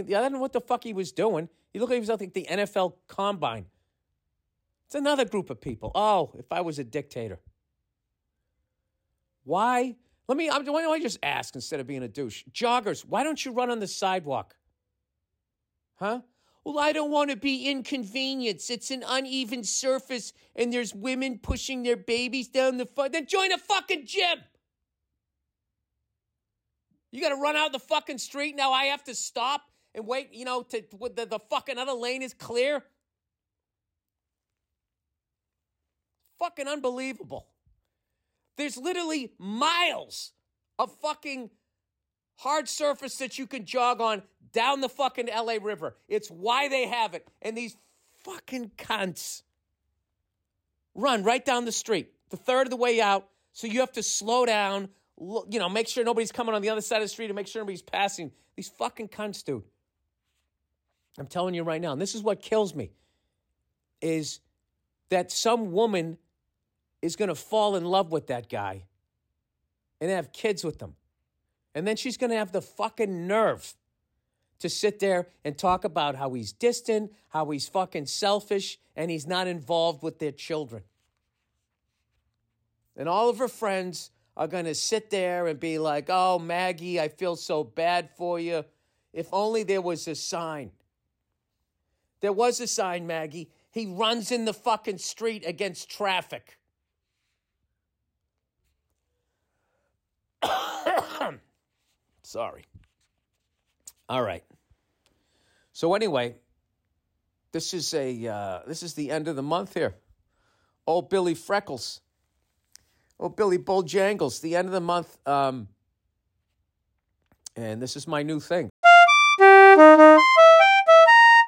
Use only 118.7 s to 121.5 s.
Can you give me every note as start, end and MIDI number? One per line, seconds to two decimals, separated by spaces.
118.85 119.03 77
119.08 119.33 86
119.40 119.73 67
119.77 119.94 63
119.97 120.16 63
120.17 120.35 84
120.37 120.60 76
120.60 120.79 79
120.88 121.04 76
121.07 121.40 82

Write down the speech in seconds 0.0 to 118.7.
I don't know what the fuck he was doing. He looked like he was at like the NFL combine. It's another group of people. Oh, if I was a dictator. Why? Let me, I'm, why don't I just ask instead of being a douche? Joggers, why don't you run on the sidewalk? Huh? Well, I don't want to be inconvenienced. It's an uneven surface and there's women pushing their babies down the front. Then join a fucking gym. You got to run out the fucking street. Now I have to stop and wait, you know, to the, the fucking other lane is clear. Fucking unbelievable. There's literally miles of fucking hard surface that you can jog on down the fucking LA River. It's why they have it. And these fucking cunts run right down the street, the third of the way out. So you have to slow down, you know, make sure nobody's coming on the other side of the street and make sure nobody's passing. These fucking cunts, dude. I'm telling you right now, and this is what kills me, is that some woman is going to fall in love with that guy and have kids with them. And then she's going to have the fucking nerve to sit there and talk about how he's distant, how he's fucking selfish, and he's not involved with their children. And all of her friends are going to sit there and be like, oh, Maggie, I feel so bad for you. If only there was a sign. There was a sign, Maggie. He runs in the fucking street against traffic. Sorry. All right. So anyway, this is a uh, this is the end of the month here. Old Billy Freckles Oh, Billy Bojangles, the end of the month. Um, and this is my new thing.